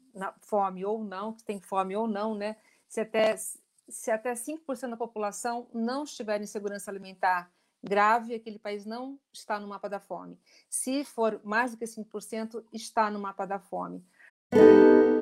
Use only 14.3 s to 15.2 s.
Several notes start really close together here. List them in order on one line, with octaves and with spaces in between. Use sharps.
B3 A4 D#4 G4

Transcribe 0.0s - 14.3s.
na fome ou não, que tem fome ou não, né? Se até se até 5% da população não estiver em segurança alimentar grave, aquele país não está no mapa da fome. Se for mais do que 5%, está no mapa da fome.